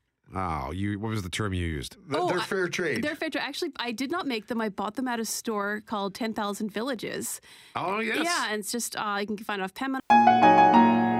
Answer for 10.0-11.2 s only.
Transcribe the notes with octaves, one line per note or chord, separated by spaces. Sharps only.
A#2 G#5
F#5
F#3 D#4 G#5
G#5
A#2 A#5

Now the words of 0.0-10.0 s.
oh, you, what was the term you used? Oh, they're fair trade. They're fair trade. Actually, I did not make them. I bought them at a store called Ten Thousand Villages. Oh, yes. Yeah, and it's just uh, you can find it off Pembina.